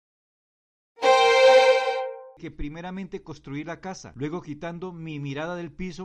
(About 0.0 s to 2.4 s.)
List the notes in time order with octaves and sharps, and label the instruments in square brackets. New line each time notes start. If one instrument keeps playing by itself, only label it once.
[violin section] A#4 C5 G5